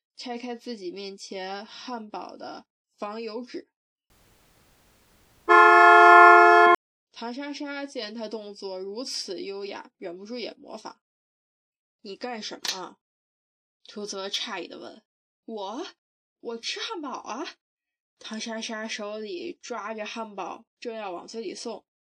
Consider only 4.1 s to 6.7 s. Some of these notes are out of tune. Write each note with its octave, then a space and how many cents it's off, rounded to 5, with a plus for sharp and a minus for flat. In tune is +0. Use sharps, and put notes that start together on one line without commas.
F4 +0 A4 -40 C#6 -40